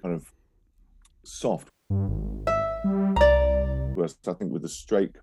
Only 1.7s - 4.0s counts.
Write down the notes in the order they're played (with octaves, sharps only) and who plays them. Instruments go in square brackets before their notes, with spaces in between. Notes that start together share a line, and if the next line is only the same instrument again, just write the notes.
[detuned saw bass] G2
G#1
[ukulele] E5
[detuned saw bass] G3
[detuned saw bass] C2 [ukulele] D5 A#5